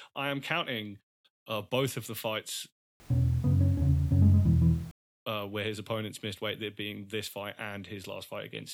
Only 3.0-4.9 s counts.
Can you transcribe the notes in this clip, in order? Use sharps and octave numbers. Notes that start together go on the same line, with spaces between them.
E2 B2 C#4
F#2 C#3 B3
C#4
E2 C#3 C#4
F#2 C#3 C#4
G#3
G#3
E2 B2 E3
E3